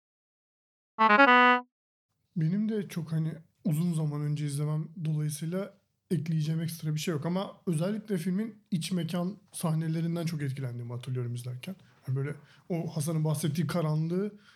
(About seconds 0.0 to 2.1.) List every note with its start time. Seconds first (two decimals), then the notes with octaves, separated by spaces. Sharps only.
1.00 A3
1.09 G#3
1.18 C#4
1.27 B3